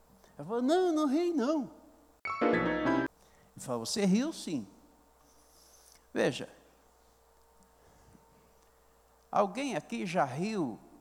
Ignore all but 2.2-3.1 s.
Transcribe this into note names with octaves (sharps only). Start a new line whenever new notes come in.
C#6 E6 C#7
A#3 D4 D#4 F4 G#4 B4
B1 F3 G#6 A6 B6
D#4
C3 C#4 E4 B5 G6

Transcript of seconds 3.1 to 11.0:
Ele falou, você riu sim. Veja, Alguém aqui já riu